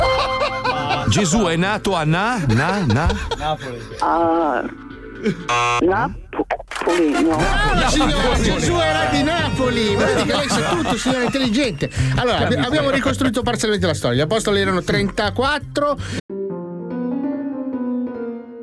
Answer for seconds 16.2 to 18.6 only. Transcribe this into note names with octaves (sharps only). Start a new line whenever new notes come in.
G3
F3
A#3
B3
C#4
D4
C#4
C4
B3
B3
A#3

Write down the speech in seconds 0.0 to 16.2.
Gesù è nato a Na? Na? Na? Ah, Napoli, no. Brava signora, Gesù era di Napoli! Vedi che lei sa tutto, signora intelligente. Allora, abbi- abbiamo ricostruito parzialmente la storia. Gli apostoli erano 34,